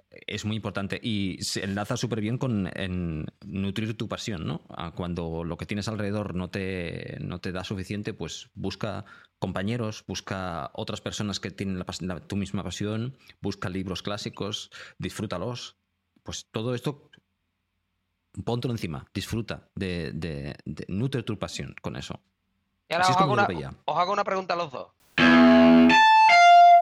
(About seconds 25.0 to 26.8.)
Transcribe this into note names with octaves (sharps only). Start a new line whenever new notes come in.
E2
A5
F5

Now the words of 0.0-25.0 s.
es muy importante y se enlaza súper bien con nutrir tu pasión, ¿no? Cuando lo que tienes alrededor no te, no te da suficiente, pues busca compañeros, busca otras personas que tienen tu misma pasión, busca libros clásicos, disfrútalos. Pues todo esto, póntelo encima, disfruta de, de, nutre tu pasión con eso. Y ahora os, hago una, os hago una pregunta a los dos.